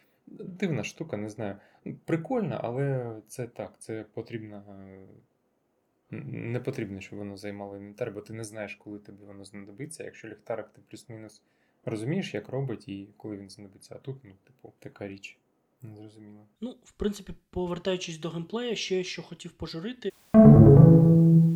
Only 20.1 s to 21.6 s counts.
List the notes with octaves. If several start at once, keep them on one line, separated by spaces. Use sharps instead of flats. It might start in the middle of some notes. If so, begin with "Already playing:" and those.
A3
D3
A2
C#3
E3